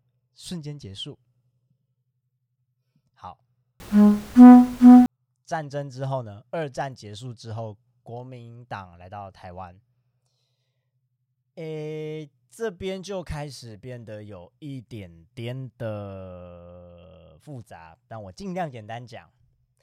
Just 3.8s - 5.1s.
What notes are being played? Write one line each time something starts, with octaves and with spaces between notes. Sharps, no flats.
G#3
B3
B3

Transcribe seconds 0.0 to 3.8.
瞬间结束。好，